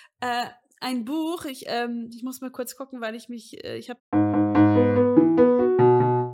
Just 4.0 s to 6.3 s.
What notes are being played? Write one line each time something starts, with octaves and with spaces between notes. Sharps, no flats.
G#2
G#2
G#2
B3
B3
E3
B3
F#4
B2
B2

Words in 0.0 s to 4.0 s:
äh, ein Buch, ich, ähm, ich muss mal kurz gucken, weil ich mich, äh, ich habe